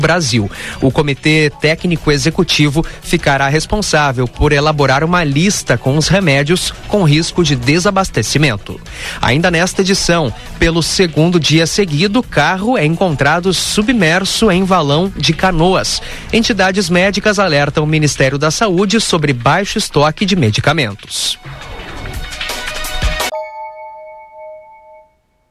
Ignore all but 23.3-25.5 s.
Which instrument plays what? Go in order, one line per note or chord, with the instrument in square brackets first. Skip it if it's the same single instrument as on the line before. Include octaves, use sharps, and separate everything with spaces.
[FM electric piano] D#5 A5 C#7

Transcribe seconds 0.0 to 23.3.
Brasil. O Comitê Técnico Executivo ficará responsável por elaborar uma lista com os remédios com risco de desabastecimento. Ainda nesta edição, pelo segundo dia seguido, carro é encontrado submerso em valão de canoas. Entidades médicas alertam o Ministério da Saúde sobre baixo estoque de medicamentos.